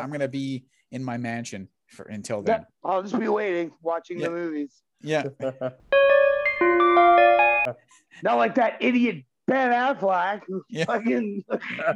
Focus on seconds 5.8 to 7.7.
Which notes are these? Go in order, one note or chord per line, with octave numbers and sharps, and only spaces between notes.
C#5
D5
C7
F4
D6
F5
D5
G#5